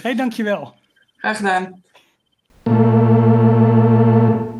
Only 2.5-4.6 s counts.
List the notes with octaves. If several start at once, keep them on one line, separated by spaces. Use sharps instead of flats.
A#2 A3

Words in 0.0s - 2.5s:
Hé, hey, dankjewel. Graag gedaan.